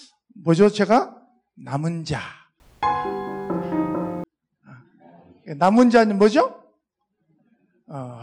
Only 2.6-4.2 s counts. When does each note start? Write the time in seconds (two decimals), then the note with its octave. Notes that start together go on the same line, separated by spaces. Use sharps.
2.83 B3 G#5 C6
3.05 G3
3.27 G3
3.50 F3
3.72 D#4
3.95 F3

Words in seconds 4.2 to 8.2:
아, 남은 자는 뭐죠? 어,